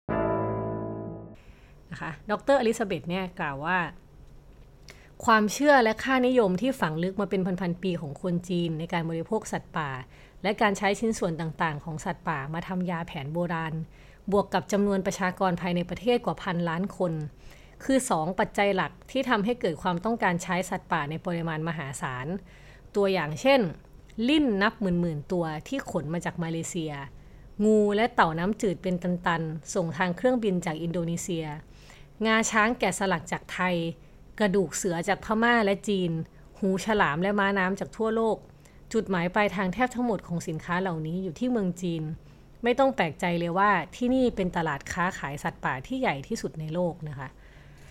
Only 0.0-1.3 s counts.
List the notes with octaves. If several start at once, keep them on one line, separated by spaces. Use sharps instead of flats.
A1 G#3 E4 D5 F5 A5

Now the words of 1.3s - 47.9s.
นะคะดรอลิซาเบธเนี่ยกล่าวว่าความเชื่อและค่านิยมที่ฝังลึกมาเป็นพันๆปีของคนจีนในการบริโภคสัตว์ป่าและการใช้ชิ้นส่วนต่างๆ ของสัตว์ป่ามาทำยาแผนโบราณบวกกับจำนวนประชากรภายในประเทศกว่าพันล้านคน คือ 2 ปัจจัยหลักที่ทำให้เกิดความต้องการใช้สัตว์ป่าในปริมาณมหาศาล ตัวอย่างเช่นลิ่นนับหมื่นๆตัวที่ขนมาจากมาเลเซียงูและเต่าน้ำจืดเป็นตันๆ ส่งทางเครื่องบินจากอินโดนีเซียงาช้างแกะสลักจากไทยกระดูกเสือจากพม่าและจีนหูฉลามและม้าน้ำจากทั่วโลกจุดหมายปลายทางแทบทั้งหมดของสินค้าเหล่านี้อยู่ที่เมืองจีนไม่ต้องแปลกใจเลยว่าที่นี่เป็นตลาดค้าขายสัตว์ป่าที่ใหญ่ที่สุดในโลกนะคะ